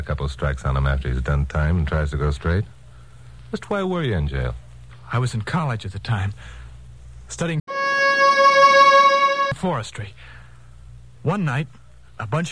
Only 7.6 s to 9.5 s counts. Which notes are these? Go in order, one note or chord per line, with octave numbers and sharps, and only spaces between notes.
C#5